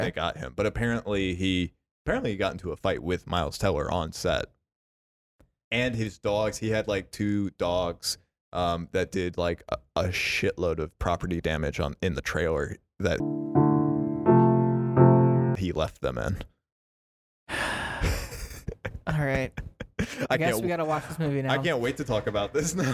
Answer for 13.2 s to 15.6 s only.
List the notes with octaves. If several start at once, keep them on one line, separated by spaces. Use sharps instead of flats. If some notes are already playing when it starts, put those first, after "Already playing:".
Already playing: D3 A3 E4
D3 A3 E4
C3 F3 A3
C3 F3 A3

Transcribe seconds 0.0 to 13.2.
they got him. But apparently he apparently he got into a fight with Miles Teller on set. And his dogs, he had like two dogs um, that did like a, a shitload of property damage on in the trailer that